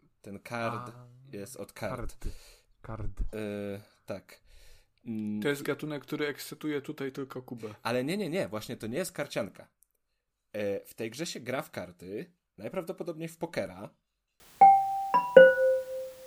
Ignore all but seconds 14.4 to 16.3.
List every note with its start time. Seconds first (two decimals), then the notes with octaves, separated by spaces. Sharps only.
14.61 G5
15.14 B5
15.37 C5